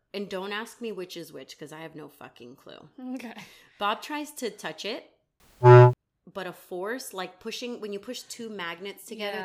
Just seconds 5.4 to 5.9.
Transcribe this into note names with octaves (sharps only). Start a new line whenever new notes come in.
B2